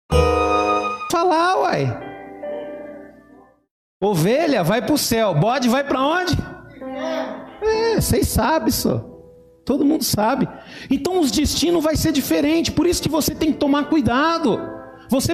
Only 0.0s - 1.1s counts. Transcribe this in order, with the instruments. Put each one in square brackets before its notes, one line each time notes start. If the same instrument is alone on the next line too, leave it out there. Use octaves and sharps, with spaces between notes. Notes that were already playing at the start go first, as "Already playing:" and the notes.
[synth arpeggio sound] D#2 [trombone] G#2 [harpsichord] A#4 B4 [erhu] D#6